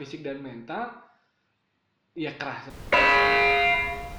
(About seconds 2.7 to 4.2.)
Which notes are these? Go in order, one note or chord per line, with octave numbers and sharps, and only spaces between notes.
F5 B5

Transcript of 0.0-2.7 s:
fisik dan mental ya keras